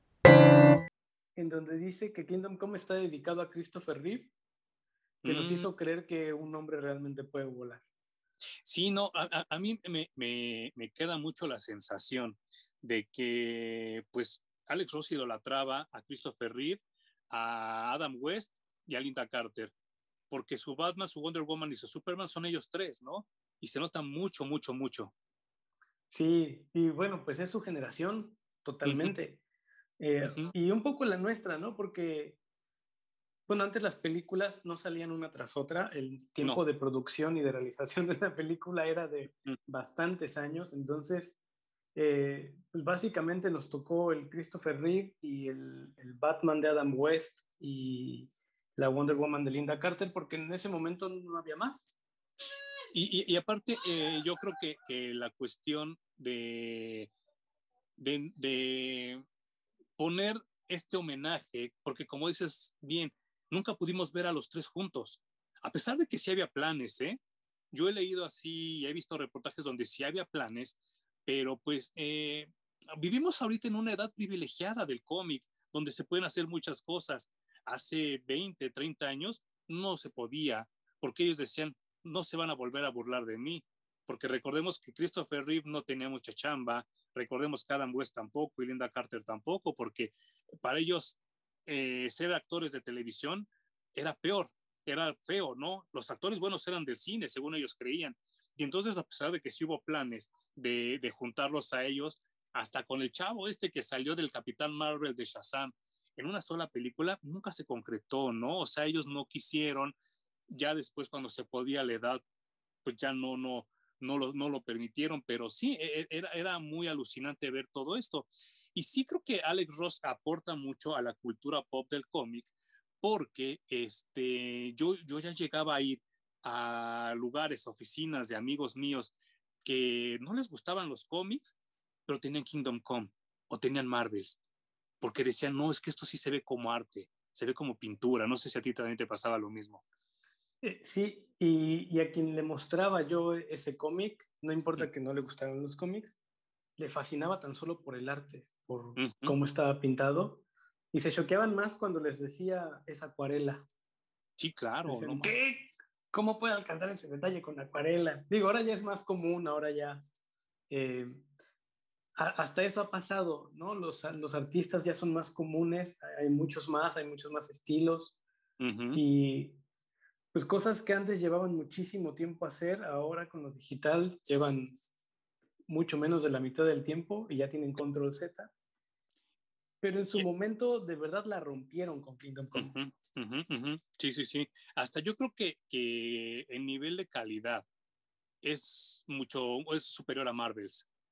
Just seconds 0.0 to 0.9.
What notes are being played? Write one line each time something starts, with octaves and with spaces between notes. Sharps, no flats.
C#3 E3 D4 C5 B6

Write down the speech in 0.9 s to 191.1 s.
en donde dice que Kingdom Come está dedicado a Christopher Reeve, que mm. nos hizo creer que un hombre realmente puede volar. Sí, no, a, a mí me, me, me, queda mucho la sensación de que, pues, Alex Ross idolatraba a Christopher Reeve, a Adam West y a Linda Carter, porque su Batman, su Wonder Woman y su Superman son ellos tres, ¿no? Y se nota mucho, mucho, mucho. Sí, y bueno, pues es su generación totalmente. Uh -huh. eh, uh -huh. Y un poco la nuestra, ¿no? Porque bueno, antes las películas no salían una tras otra, el tiempo no. de producción y de realización de la película era de mm. bastantes años, entonces, eh, pues básicamente nos tocó el Christopher Reeve y el, el, Batman de Adam West y, la Wonder Woman de Linda Carter, porque en ese momento no había más. Y, aparte, eh, yo creo que, que, la cuestión de, de, de, poner este homenaje, porque como dices bien, nunca pudimos ver a los tres juntos, a pesar de que sí había planes, ¿eh? Yo he leído así y he visto reportajes donde sí había planes, pero pues eh, vivimos ahorita en una edad privilegiada del cómic, donde se pueden hacer muchas cosas. Hace 20, 30 años no se podía, porque ellos decían, no se van a volver a burlar de mí, porque recordemos que Christopher Reeve no tenía mucha chamba, recordemos que Adam West tampoco y Linda Carter tampoco, porque para ellos eh, ser actores de televisión era peor, era feo, ¿no? Los actores buenos eran del cine, según ellos creían. Y entonces, a pesar de que sí hubo planes de, de juntarlos a ellos, hasta con el chavo este que salió del Capitán Marvel de Shazam en una sola película, nunca se concretó, ¿no? O sea, ellos no quisieron, ya después cuando se podía la edad, pues ya no, no, no lo, no lo permitieron, pero sí, e, e, era, era muy alucinante ver todo esto. Y sí creo que Alex Ross aporta mucho a la cultura pop del cómic, porque este, yo, yo ya llegaba a ir a lugares, oficinas de amigos míos que no les gustaban los cómics, pero tenían Kingdom Come o tenían Marvels, porque decían, no, es que esto sí se ve como arte, se ve como pintura, no sé si a ti también te pasaba lo mismo. Eh, sí, y, a quien le mostraba yo ese cómic, no importa que no le gustaran los cómics, le fascinaba tan solo por el arte, por cómo estaba pintado, y se choqueaban más cuando les decía esa acuarela. Sí, claro. ¿Qué? ¿Cómo puede alcanzar ese detalle con acuarela? Digo, ahora ya es más común, ahora ya... Eh, hasta eso ha pasado, ¿no? Los, los artistas ya son más comunes, hay muchos más, hay muchos más estilos. Y pues cosas que antes llevaban muchísimo tiempo hacer, ahora con lo digital llevan mucho menos de la mitad del tiempo y ya tienen control Z. Pero en su momento de verdad la rompieron con Kingdom Come. Sí, sí, sí. Hasta yo creo que, que el nivel de calidad es mucho, es superior a Marvels.